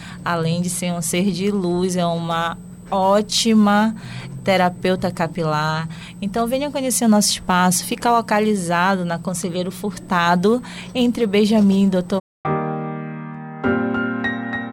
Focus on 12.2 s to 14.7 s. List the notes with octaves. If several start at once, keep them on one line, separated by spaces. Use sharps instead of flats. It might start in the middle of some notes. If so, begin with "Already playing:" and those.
D#3 G3 A#3 D6
A#2 G3 C4 F6
F6
A#6
A#6